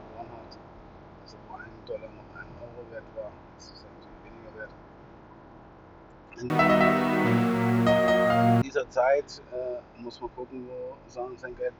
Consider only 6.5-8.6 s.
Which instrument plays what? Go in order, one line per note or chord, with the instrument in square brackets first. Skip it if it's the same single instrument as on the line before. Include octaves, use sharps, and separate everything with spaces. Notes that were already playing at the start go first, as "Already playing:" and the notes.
Already playing: [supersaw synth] D#3 G3 B3 D#4 F#4
[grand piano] E5
D#5
E5
[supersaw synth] A#2 F#3 A#3
[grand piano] D#5
D#5
F5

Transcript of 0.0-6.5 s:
verloren hat. Also wo ein Dollar noch ein Euro wert war, natürlich weniger wert. In